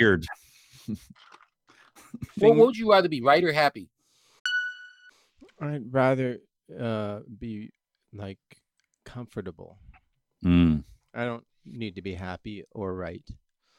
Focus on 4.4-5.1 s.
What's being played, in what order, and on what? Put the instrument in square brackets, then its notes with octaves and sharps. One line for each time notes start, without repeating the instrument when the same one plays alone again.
[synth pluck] F#6